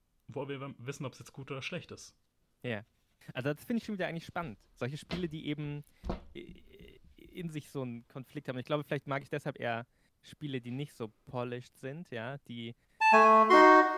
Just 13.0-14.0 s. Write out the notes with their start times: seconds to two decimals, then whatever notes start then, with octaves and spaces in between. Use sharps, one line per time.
13.01 A5
13.13 A3 G#5
13.50 D#4 F#4 C6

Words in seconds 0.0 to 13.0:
wo wir wissen, ob es jetzt gut oder schlecht ist? Ja. Also das finde ich schon wieder eigentlich spannend. Solche Spiele, die eben in sich so einen Konflikt haben. Ich glaube, vielleicht mag ich deshalb eher Spiele, die nicht so polished sind, ja, die,